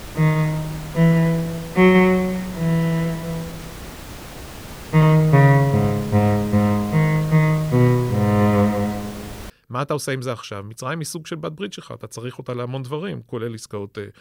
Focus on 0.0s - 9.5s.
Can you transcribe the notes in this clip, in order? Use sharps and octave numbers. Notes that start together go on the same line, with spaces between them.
D#3
E3
F#3
E3
D#3
C#3
G#2
G#2
G#2
D#3
D#3
B2
G#2